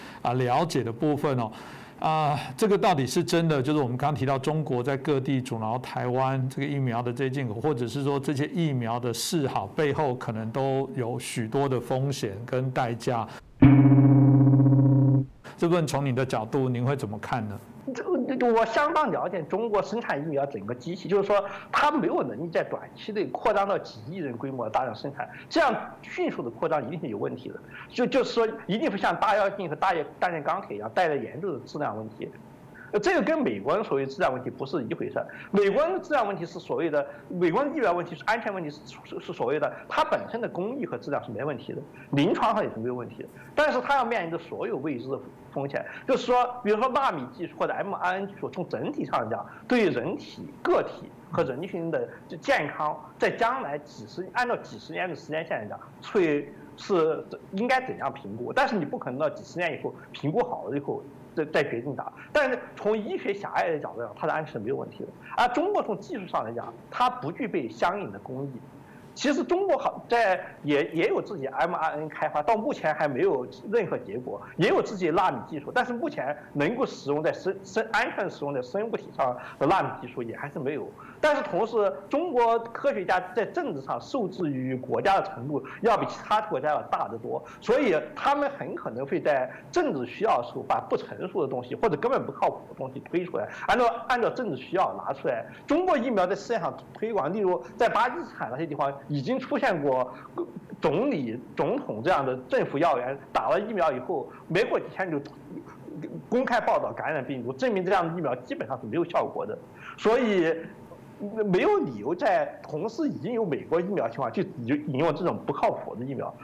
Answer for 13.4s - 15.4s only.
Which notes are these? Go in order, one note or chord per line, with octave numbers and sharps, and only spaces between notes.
C3 C#4 D4